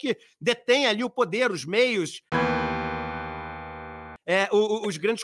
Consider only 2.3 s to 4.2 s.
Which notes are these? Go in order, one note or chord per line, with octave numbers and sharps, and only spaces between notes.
D#2 E3 B3 B5 G6 G#6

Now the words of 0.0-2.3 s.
que detêm ali o poder, os meios,